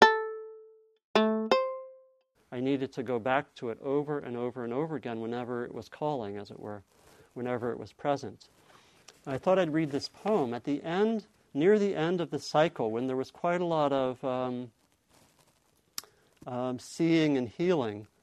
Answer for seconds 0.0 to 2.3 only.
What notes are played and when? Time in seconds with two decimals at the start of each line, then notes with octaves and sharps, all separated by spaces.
0.02 A4
1.15 A3
1.51 C5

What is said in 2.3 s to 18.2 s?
I needed to go back to it over and over and over again whenever it was calling, as it were, whenever it was present. I thought I'd read this poem. At the end near the end of the cycle, when there was quite a lot of um, um, seeing and healing